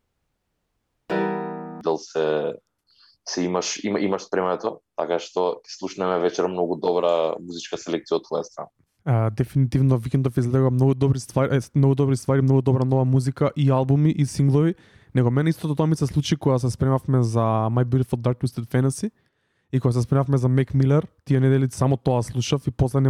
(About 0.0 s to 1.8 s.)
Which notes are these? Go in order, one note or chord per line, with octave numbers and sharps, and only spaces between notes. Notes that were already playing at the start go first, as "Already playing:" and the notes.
E3 G3 B3 A#4